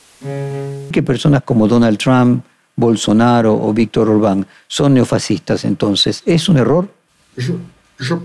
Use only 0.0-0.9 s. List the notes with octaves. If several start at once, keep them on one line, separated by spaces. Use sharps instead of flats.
C#3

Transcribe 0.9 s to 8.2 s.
que personas como Donald Trump, Bolsonaro o Víctor Orbán son neofascistas, entonces, ¿es un error? Yo,